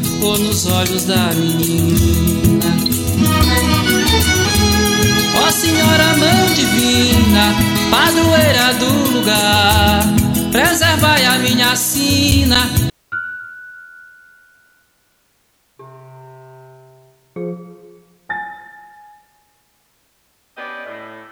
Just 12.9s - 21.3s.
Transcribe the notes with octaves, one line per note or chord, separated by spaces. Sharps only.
F6 F#6
C3 G4
F3 G#4
G#5 A6
B3 C#4 D4 G4 D#5
A2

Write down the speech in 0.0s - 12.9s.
ou nos olhos da menina. Ó Senhora Mãe Divina, padroeira do lugar, preservai a minha sina